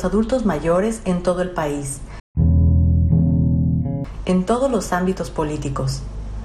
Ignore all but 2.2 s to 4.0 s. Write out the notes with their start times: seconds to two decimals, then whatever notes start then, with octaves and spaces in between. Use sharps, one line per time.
2.37 E1 E2 C#3
3.10 E1 E2 C#3
3.85 C#3